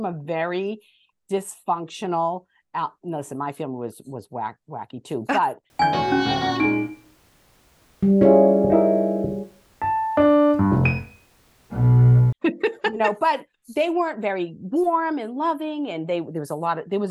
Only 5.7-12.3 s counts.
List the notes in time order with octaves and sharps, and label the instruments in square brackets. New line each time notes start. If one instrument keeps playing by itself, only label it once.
[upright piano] D3 E3 G6 [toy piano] G#5
[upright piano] E1 A1 [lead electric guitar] F#4
[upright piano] E1 [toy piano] C#4
[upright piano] D#1 C#3 G5
A#2
[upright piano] A#2 G#3 [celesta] D#4 D7
[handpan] G3
[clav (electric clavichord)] C#4 E4 [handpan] F4 G#4 C#5
[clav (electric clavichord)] D#4 E4 A#4
[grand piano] A5
D4
G2
F1
D#7
[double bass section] B1 B2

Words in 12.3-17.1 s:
you know, but they weren't very warm and loving, and they there was a lot of there was